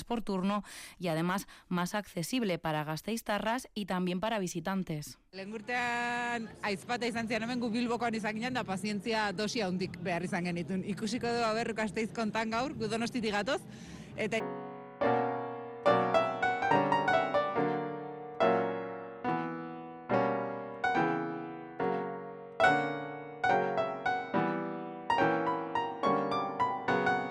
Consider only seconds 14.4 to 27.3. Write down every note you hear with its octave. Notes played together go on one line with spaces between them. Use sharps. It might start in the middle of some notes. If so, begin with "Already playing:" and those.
Already playing: C#3 F#3 B3
B2 A#3 C#4 D5
B2 F#3 A#3 C#4 D5
E5
F#5
G5
D3 G3 C#4 A#5
A#5
F#5
E5
D5
D3 F#3 A#3
A#2 F#3 A#3 C#4 E5
E3 B3
B2 G3 A#3 C#4
F#5
C#3 E3 B3 G5
C#3 F#3 A#3
E5
D3 A#3 C#4 F#5
F#5
C#3 F#3 A#3 C#4 G5
E5
F#5
E3 G3 B3
A#5
E3 A#3 C#4 G5
B5
A#5
D3 G3 A#3 C#4 C#6
D6
B5
C#3 F#3 B3 F#5
F#5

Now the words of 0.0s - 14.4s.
por turno y además más accesible para Tarras y también para visitantes. Lehen urtean aizpata izan zian hemen gu bilbokoan izan ginen da pazientzia dosia hundik behar izan genitun. Ikusiko dugu haber gazteiz kontan gaur, gu donostitik gatoz, eta